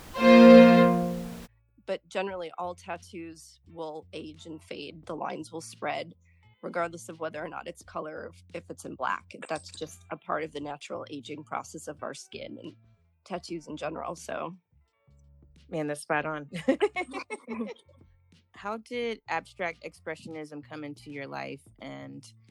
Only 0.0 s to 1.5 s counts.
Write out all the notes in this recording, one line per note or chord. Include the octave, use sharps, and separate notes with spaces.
F3 A#3 F4 C5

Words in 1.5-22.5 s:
But generally, all tattoos will age and fade. The lines will spread, regardless of whether or not it's color if it's in black. That's just a part of the natural aging process of our skin and tattoos in general. So, man, that's spot on. how did abstract expressionism come into your life and